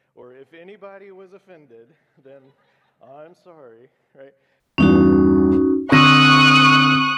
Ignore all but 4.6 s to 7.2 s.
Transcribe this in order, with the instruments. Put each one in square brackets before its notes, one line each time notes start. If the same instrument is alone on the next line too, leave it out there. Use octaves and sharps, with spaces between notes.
[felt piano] E2 G2 [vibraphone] C#4 D#4 F#4
[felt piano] D3 A#6 [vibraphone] C4 E6 [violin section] C#6 D#6 F#6